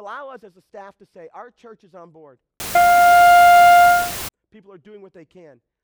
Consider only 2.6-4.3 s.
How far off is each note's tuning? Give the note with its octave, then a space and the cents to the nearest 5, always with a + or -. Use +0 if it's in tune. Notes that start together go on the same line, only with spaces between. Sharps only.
F5 +10